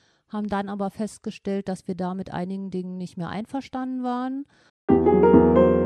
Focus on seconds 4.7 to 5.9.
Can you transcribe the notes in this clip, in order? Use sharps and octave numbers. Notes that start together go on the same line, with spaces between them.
E2 G4
G#4
F#3
A#4
E2
F#3 C5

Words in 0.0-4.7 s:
haben dann aber festgestellt, dass wir da mit einigen Dingen nicht mehr einverstanden waren